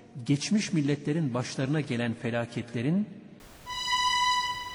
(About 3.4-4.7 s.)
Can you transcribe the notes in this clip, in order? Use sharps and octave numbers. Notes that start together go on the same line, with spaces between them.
B5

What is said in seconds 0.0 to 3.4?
geçmiş milletlerin başlarına gelen felaketlerin